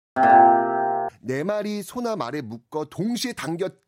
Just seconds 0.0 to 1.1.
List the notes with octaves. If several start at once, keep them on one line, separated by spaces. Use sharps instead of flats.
C3
A#2
C3